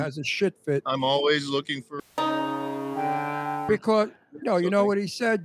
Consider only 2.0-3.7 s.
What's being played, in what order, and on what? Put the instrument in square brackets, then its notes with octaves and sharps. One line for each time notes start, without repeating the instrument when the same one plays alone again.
[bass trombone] C#3 [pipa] D#4
[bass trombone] D3 [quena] G5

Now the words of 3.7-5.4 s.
Because no, you know what he said.